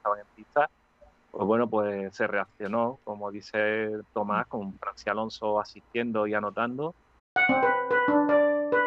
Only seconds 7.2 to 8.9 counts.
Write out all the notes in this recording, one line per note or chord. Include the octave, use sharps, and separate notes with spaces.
F#5
C4
B4
B4
D4
D5
B4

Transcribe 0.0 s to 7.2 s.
estaban en pista, pues bueno, pues se reaccionó, como dice Tomás, con Francia Alonso asistiendo y anotando.